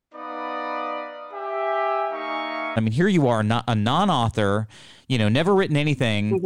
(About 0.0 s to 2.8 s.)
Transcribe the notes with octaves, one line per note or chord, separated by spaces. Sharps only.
B3 D#4 B4 D5 F5 D#6
G4 E5 G#5
A#3 D#4 E5 F5 G#5 C#6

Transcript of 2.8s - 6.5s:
I mean, here you are, not a non-author, you know, never written anything mm-hmm.